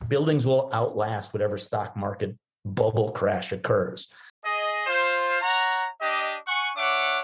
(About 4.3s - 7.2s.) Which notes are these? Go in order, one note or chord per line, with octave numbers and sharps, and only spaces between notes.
G#4 D#5
F4 C5
C#5 F#5 A#5
D4 G4 D#5
F#5 G#5 C#6
D4 C#5 E5 F#5 D6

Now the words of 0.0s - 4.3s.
Buildings will outlast whatever stock market bubble crash occurs.